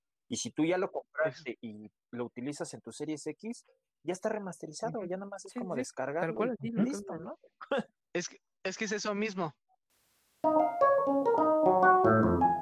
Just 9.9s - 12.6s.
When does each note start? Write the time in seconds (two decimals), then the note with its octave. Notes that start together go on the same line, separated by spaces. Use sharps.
10.44 D#4
10.60 F5
10.81 C#5
11.07 C#4
11.26 A#4
11.38 D#4
11.66 F#3
11.83 F#4
12.04 A2
12.23 F2
12.41 G#5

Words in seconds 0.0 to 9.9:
Y si tú ya lo compraste y lo utilizas en tu Series X, ya está remasterizado, ya nada más es Sí, como sí, descargarlo tal cual, y listo, ¿no? Es que, es que es eso mismo.